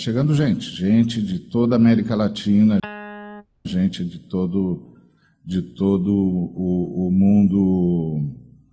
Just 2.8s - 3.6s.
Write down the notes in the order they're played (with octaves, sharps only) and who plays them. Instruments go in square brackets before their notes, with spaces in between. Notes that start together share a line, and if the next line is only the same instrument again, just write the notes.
[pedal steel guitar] G#3